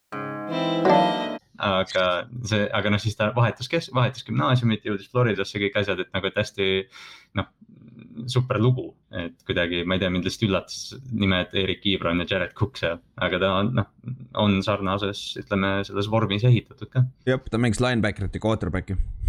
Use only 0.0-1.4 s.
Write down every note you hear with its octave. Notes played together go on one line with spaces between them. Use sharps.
G#2 C#3
E3 C4 E4
D3 F#3 A#3 D4 E4 D#5